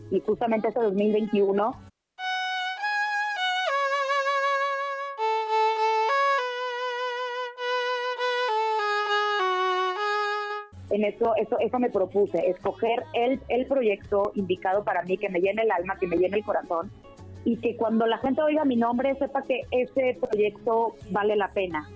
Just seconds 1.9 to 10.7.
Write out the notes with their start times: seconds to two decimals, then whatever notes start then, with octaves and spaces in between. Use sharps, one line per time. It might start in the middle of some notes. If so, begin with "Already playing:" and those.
2.20 F#5
2.80 G#5
3.39 F#5
3.69 C#5
5.19 A4
5.49 A4
5.79 A4
6.09 C#5
6.39 B4
7.59 B4
8.18 B4
8.48 A4
8.79 G#4
9.09 G#4
9.39 F#4
9.99 G#4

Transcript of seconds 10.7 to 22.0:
en eso, eso, eso me propuse, escoger el, el proyecto indicado para mí, que me llene el alma, que me llene el corazón, y que cuando la gente oiga mi nombre sepa que ese proyecto vale la pena,